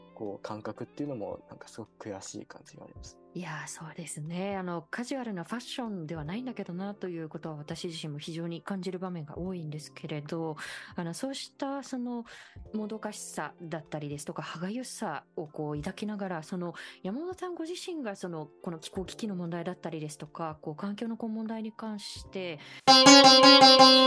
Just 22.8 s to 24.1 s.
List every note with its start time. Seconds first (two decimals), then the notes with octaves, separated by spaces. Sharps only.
22.88 C4
23.06 C#4
23.24 C4
23.43 C#4
23.61 C4
23.79 C4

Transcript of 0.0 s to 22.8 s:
こう感覚っていうのもなんかすごく悔しい感じがあります。いやそうですねあのカジュアルなファッションではないんだけどなということは私自身も非常に感じる場面が多いんですけれどあのそうしたそのもどかしさだったりですとか歯がゆさをこう抱きながらその山本さんご自身がそのこの気候危機の問題だったりですとかこう環境のこう問題に関して